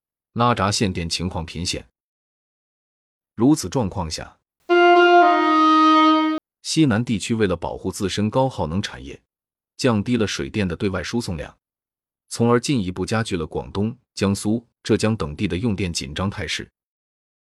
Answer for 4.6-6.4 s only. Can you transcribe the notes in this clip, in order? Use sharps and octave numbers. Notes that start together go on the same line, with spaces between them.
F4
F4
D#4